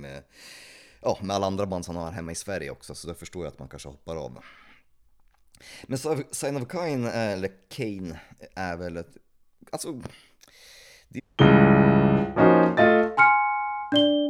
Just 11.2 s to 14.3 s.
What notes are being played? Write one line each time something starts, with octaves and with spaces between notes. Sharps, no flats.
C#2 G2 C#3 E3 G7
F3 A#3 C#4 D#4 F#4 C5
A3 F4 D#5 A6
G#5 C6 F6 C#7
D4 D5 G7